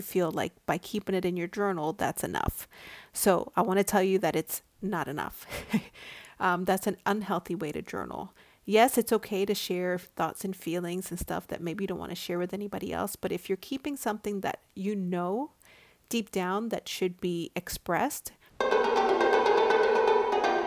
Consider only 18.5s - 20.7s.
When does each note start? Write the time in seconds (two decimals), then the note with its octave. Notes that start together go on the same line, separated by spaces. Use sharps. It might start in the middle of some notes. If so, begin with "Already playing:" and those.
18.60 C5
18.71 A4 B4
18.84 G#4 A#4
18.96 G4 A4
19.09 F4 G4
19.21 A#4 C5
19.33 A4 B4
19.46 G#4 A#4
19.57 A4 B4
19.70 A4 B4
19.83 A#4 C5
19.95 A4 B4
20.07 A4 B4
20.32 F#4 G#4
20.44 F4 G4